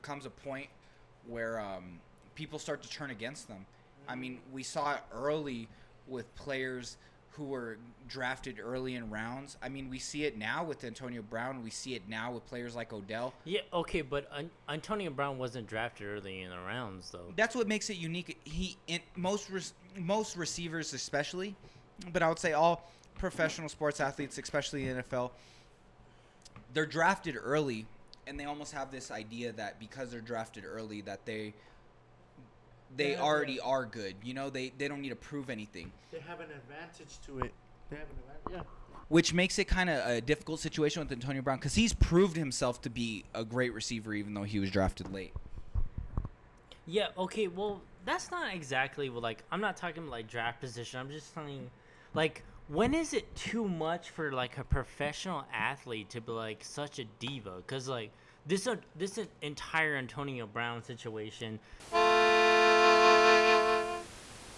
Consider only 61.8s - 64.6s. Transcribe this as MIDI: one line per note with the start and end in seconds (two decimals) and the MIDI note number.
61.94 64.03 57
61.94 64.03 65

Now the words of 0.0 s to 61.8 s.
comes a point where um, people start to turn against them. I mean, we saw it early with players who were drafted early in rounds. I mean, we see it now with Antonio Brown. We see it now with players like Odell. Yeah, okay, but An- Antonio Brown wasn't drafted early in the rounds though. That's what makes it unique. He in most res, most receivers, especially, but I would say all professional sports athletes, especially the NFL, they're drafted early, and they almost have this idea that because they're drafted early, that they they Yeah, already yeah. are good. You know, they they don't need to prove anything. They have an advantage to it. They have an advantage. Yeah. which makes it kind of a difficult situation with Antonio Brown because he's proved himself to be a great receiver, even though he was drafted late. Yeah, okay, well, that's not exactly what, like, I'm not talking like draft position. I'm just telling, like, when is it too much for, like, a professional athlete to be, like, such a diva? Because, like, this, uh, this entire Antonio Brown situation,